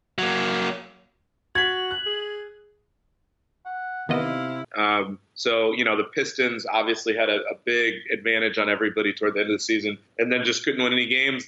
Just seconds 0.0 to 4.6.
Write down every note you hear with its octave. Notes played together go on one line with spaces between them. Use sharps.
F#3 A#3
F#4 G#6 B6 F#7
F#6
G#4
F#5
C3 D#3 B3 E4 D#5 F5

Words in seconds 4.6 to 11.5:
Um, so, you know, the Pistons obviously had a, a, big advantage on everybody toward the end of the season, and then just couldn't win any games.